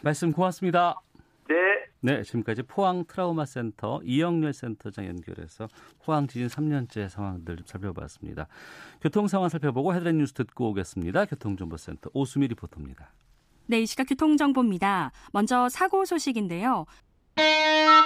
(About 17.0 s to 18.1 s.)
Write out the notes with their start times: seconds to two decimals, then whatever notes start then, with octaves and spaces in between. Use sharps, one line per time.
17.38 D#4
17.87 E6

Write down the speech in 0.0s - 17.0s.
말씀 고맙습니다. 네. 네, 지금까지 포항 트라우마 센터 이영렬 센터장 연결해서 포항 지진 3년째 상황들 좀 살펴봤습니다. 교통 상황 살펴보고 헤드라인 뉴스 듣고 오겠습니다. 교통정보센터 오수미 리포터입니다. 네, 이 시각 교통정보입니다. 먼저 사고 소식인데요.